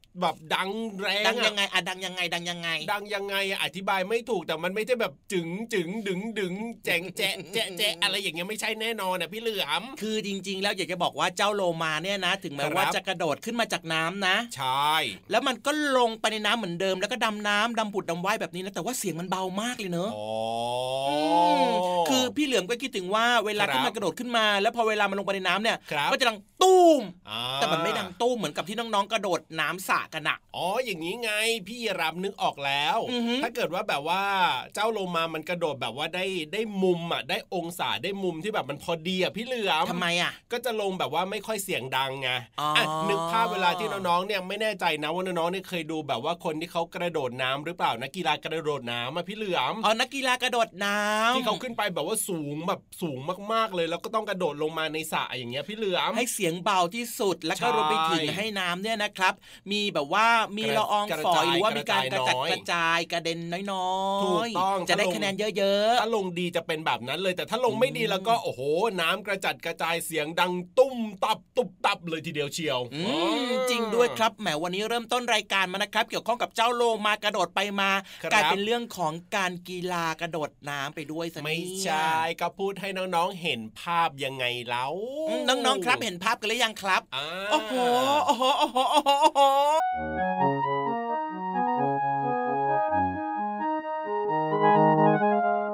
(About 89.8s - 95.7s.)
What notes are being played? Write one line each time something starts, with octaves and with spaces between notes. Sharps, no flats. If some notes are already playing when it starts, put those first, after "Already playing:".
Already playing: F#5
D#2
F#3 G#5
C#3 A#5
C#3 B5
A#3 A#5
D#4
F#3
B3 G#5
A#5
C#3 G#5
C#3
B3
C#3
D#4
F#2 G#5
D#4
G#3
D#4 A#5
D#4
G#3
D#3 A#5
G#3 B5
G#5
D#3 A#5
G#3 A#5
G#5
F#5
G#3 G#5
F5
G#3